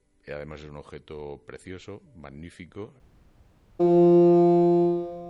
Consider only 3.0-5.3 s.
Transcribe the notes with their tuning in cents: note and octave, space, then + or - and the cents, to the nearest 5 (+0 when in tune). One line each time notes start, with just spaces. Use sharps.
F3 -15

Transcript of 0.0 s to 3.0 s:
además es un objeto precioso, magnífico.